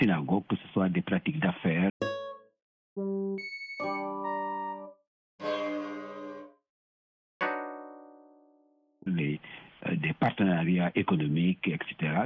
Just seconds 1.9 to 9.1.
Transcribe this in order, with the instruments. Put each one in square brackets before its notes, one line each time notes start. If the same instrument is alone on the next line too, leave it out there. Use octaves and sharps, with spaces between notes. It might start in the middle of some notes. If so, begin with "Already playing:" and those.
[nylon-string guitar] C#5
[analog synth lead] G3
C#7
[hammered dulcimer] G3 D4 D5
[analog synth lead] A#5
[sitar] G2 C#3 G#3
[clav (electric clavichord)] D4 D#4 F#4 B4 C#5